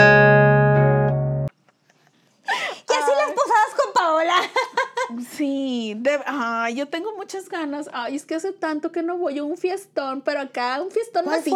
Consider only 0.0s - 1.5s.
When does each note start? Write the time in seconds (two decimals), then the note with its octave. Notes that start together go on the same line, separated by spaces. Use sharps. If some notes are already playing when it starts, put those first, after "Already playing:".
Already playing: C#2 C#3 G#3 A#3 F#4
0.74 C#2 C#3 A#3 F#4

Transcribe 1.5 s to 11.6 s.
Y así las posadas con Paola. Sí, de- ay, yo tengo muchas ganas. Ay, es que hace tanto que no voy a un fiestón, pero acá un fiestón ¿Cuál macizo.